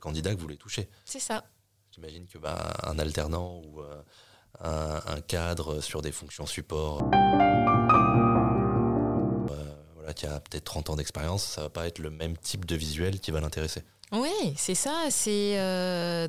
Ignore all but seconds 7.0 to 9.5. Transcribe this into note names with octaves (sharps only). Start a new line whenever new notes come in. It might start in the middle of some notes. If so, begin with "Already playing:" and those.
Already playing: C2 A#2 D4
G3 G5
D4
F5
A#2
D6
A#2
D#6
C2 D6
A#2
C2
G3
A#2
D4
C2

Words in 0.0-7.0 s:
candidats que vous voulez toucher. C'est ça. J'imagine que bah, un alternant ou. Euh, un, cadre sur des fonctions support